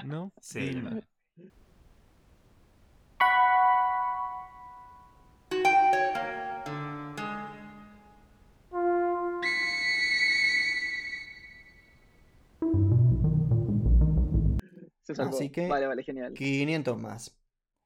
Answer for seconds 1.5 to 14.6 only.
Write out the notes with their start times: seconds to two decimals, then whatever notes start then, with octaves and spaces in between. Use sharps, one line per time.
3.20 F#5 B5 C#6
5.51 F#4
5.65 G5
5.93 C#5
6.15 A#3
6.66 D3
7.17 G#3
8.74 F4
9.43 B6 C#7
12.62 E4
12.74 G2
12.91 B2
13.11 B1
13.24 D#3
13.51 A#2
13.68 G#2
13.85 A#1
14.01 D#3
14.17 C2
14.34 A1
14.46 G#1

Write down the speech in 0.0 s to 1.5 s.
¿No? Sí, Mm. vale.